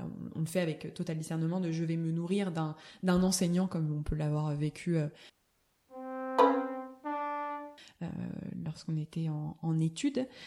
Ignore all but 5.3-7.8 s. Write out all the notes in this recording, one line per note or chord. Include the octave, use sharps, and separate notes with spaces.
C4
C#4 B4
D4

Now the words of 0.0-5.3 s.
on, le fait avec total discernement de je vais me nourrir d'un, enseignant comme on peut l'avoir vécu euh,